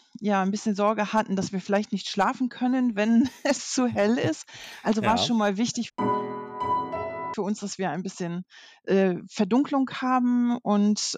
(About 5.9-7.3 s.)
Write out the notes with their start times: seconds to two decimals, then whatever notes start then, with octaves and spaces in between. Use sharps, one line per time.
5.98 B2 G#3 D4 B5
6.60 B5
6.92 E5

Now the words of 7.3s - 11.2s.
für uns, dass wir ein bisschen äh, Verdunklung haben und